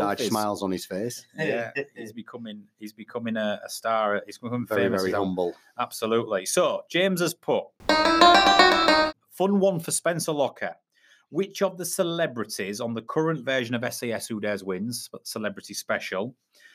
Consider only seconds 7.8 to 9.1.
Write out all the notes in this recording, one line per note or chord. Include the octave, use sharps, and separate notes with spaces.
D#4
E4
F4
G4
G4
F#4
E4
D#4